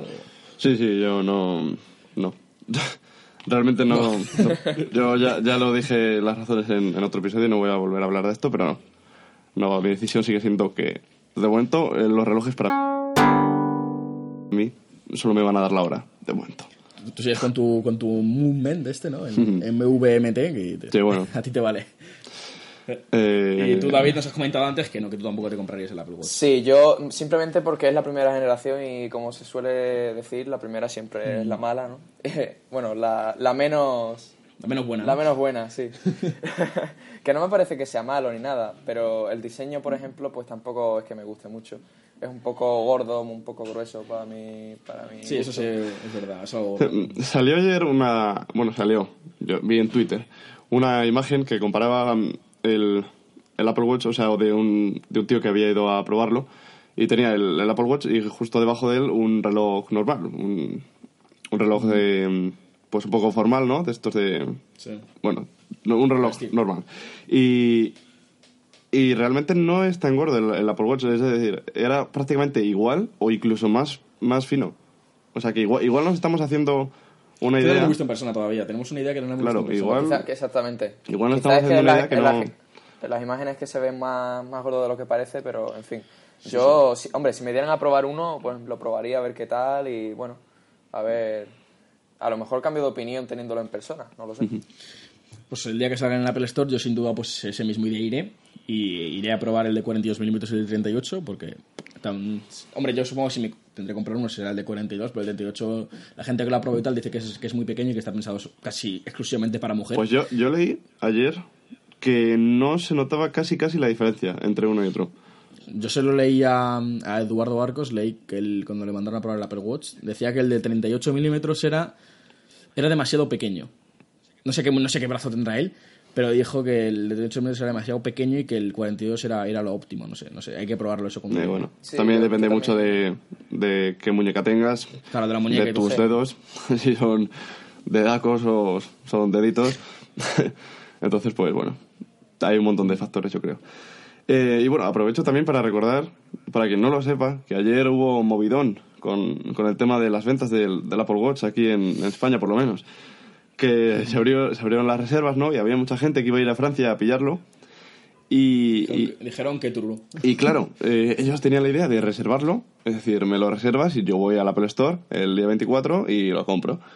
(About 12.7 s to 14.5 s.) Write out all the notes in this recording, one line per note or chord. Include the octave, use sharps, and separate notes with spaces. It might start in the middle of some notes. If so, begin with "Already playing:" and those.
Already playing: C#4
D3 G3 A#3 B3 E4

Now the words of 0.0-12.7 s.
o? Sí, sí, yo no. No. Realmente no. no. Yo ya, ya lo dije las razones en, en otro episodio, no voy a volver a hablar de esto, pero no. No, mi decisión sigue siendo que, de momento, eh, los relojes para